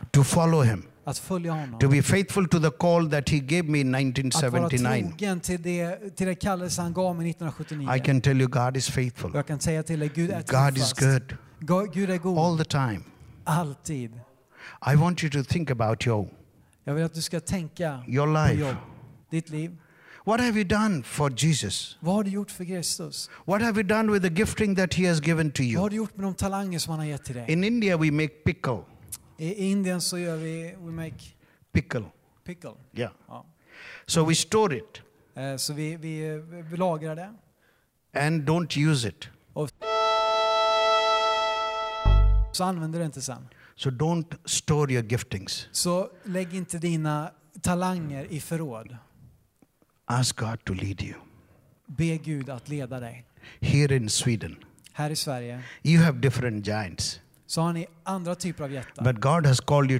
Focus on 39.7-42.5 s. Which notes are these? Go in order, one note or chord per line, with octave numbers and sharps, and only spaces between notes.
A4 E5
G1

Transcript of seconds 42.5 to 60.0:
så använder det inte sen. So don't store your giftings. Så lägg inte dina talanger i förråd. Ask God to lead you. Be Gud att leda dig. Here in Sweden, Här i Sverige you have different giants, så har ni andra typer av jättar. but God has called you